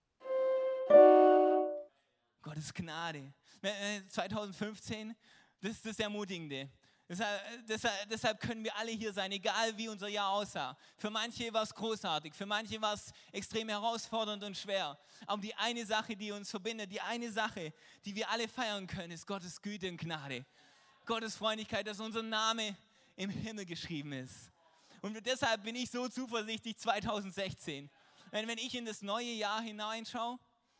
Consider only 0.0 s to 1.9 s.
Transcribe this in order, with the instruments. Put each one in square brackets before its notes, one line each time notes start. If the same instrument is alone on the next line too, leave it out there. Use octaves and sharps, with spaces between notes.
[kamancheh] C5
[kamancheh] D#4 F#4 [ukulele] D5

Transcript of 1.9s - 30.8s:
Gottes Gnade. 2015, das ist das Ermutigende. Deshalb, deshalb, deshalb, können wir alle hier sein, egal wie unser Jahr aussah. Für manche war es großartig, für manche war es extrem herausfordernd und schwer. Aber die eine Sache, die uns verbindet, die eine Sache, die wir alle feiern können, ist Gottes Güte und Gnade. Gottes Freundlichkeit, dass unser Name im Himmel geschrieben ist. Und deshalb bin ich so zuversichtlich 2016. Wenn, wenn ich in das neue Jahr hineinschaue,